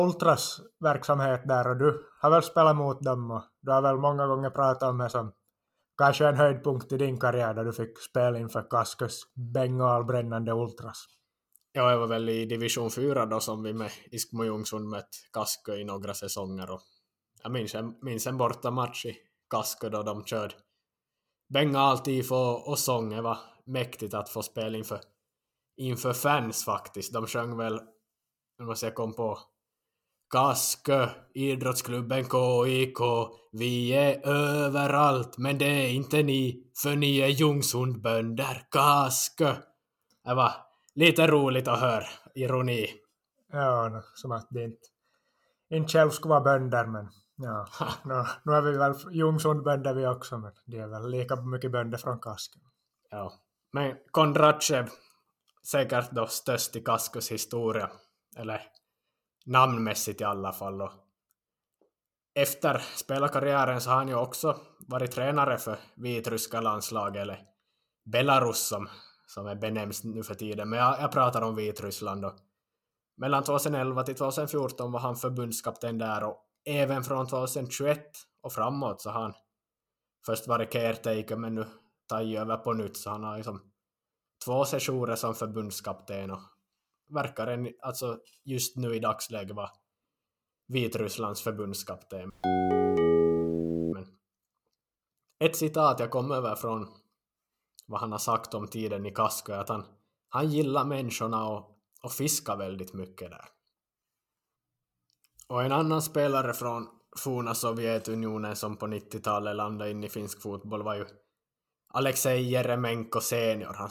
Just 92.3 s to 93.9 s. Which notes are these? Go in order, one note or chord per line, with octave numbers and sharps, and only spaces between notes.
F#2 F#5
G#4
E2 G#4